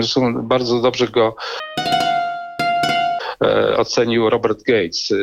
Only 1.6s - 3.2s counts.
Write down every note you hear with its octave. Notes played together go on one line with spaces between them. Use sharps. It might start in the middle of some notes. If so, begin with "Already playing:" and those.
Already playing: D#5
F#5
F5
F#5
F5
F5
F#5
F5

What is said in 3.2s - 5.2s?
e, ocenił Robert Gates.